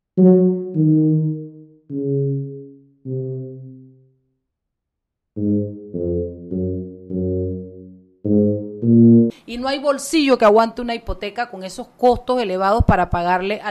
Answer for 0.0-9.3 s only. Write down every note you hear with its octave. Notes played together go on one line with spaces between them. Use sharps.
F#3
D#3
C#3
C3
G#2
F2
F#2
F#2
G#2
A#2